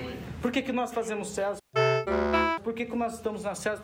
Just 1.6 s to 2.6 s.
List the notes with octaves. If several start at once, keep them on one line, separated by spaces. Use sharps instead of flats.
C3 A4
D2 G3
E4